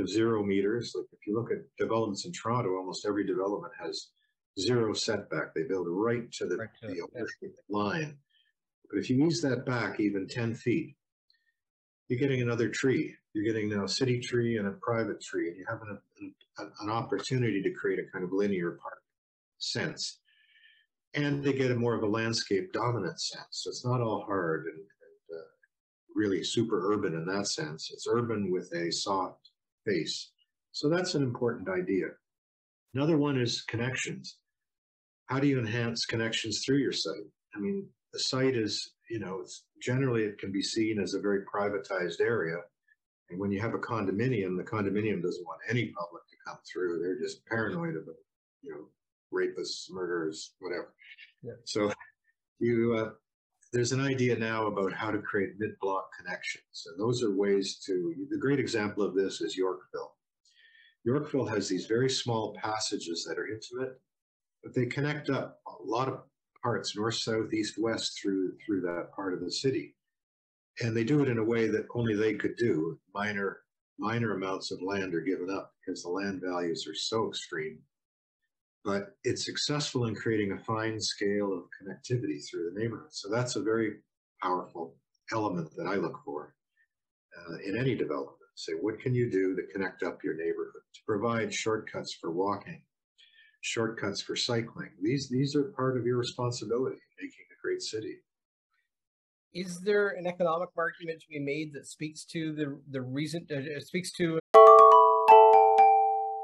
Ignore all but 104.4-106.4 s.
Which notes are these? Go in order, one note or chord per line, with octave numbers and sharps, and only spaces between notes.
A4 E5 G5 C#6
D6
C#6
B5
A4 E5 G5 A5
G5
G5